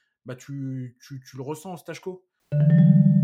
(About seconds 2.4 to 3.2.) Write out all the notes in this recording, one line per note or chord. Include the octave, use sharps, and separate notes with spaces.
D3
E3
F#3
G3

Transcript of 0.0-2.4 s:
bah, tu, tu, tu le ressens en.